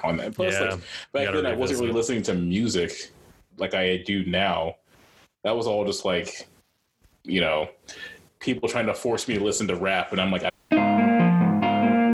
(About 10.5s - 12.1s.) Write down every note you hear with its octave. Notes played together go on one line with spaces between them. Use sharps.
D#4
G#2 F4
A#3
F3
G#2
G#2 F4
A#3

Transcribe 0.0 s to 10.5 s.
on that. Plus, Yeah, like, back then, I wasn't really listening to music like I do now. That was all just like, you know, people trying to force me to listen to rap, and I'm like, I